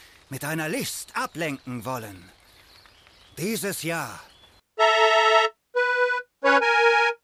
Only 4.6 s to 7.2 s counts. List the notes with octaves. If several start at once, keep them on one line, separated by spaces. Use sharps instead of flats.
A4 E5 A#5
B4
C#4 B4 C#5
A#4 G#5